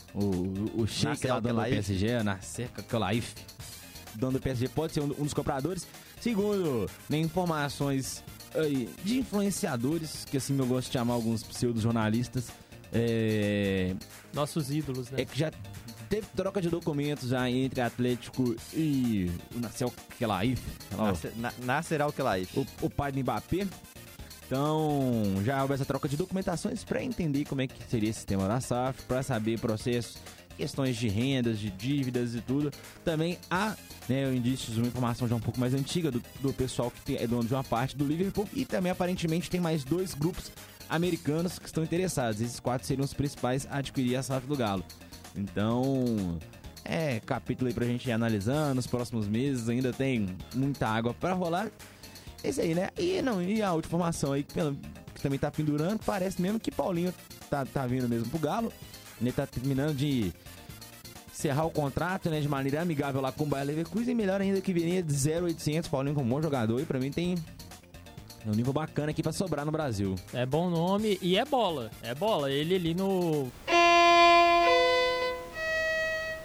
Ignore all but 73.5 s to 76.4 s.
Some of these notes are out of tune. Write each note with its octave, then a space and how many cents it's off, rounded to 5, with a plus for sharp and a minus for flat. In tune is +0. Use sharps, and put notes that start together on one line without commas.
F4 -30
B4 +35
D#5 +45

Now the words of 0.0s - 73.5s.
O, o, o Sheik Nasser lá, dono do Al-Khelaifi. PSG, é, Nasser Al-Khelaifi, dono do PSG, pode ser um, um dos compradores. Segundo, né, informações aí, de influenciadores, que assim eu gosto de chamar alguns pseudo-jornalistas, é, Nossos ídolos, né? é que já teve troca de documentos já entre Atlético e o Nasser Al-Khelaifi, lá, o- Nasser, Na- Nasser Al-Khelaifi. o, o pai do Mbappé. Então, já houve essa troca de documentações para entender como é que seria esse sistema da SAF, para saber processos, questões de rendas, de dívidas e tudo. Também há né, indícios, uma informação já um pouco mais antiga do, do pessoal que tem- é dono de uma parte do Liverpool e também aparentemente tem mais dois grupos americanos que estão interessados. Esses quatro seriam os principais a adquirir a SAF do Galo. Então, é capítulo aí pra gente ir analisando nos próximos meses, ainda tem muita água para rolar. Esse aí, né? E não, e a última informação aí que, que também tá pendurando, parece mesmo que Paulinho tá, tá vindo mesmo pro Galo. Ele tá terminando de encerrar o contrato, né, de maneira amigável lá com o Bayer Leverkusen, melhor ainda que viria de 0,800, Paulinho como um bom jogador e pra mim tem um nível bacana aqui pra sobrar no Brasil. É bom nome e é bola. É bola. Ele ali no.